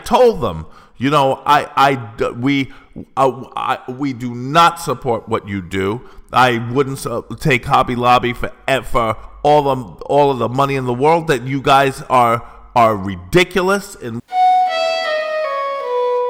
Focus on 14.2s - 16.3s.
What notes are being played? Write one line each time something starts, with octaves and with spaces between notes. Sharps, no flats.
F#5
E5
D#5
C#5
B4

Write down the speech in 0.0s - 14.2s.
told them, you know, I I we uh, I, we do not support what you do. I wouldn't take Hobby Lobby for for all the all of the money in the world that you guys are are ridiculous in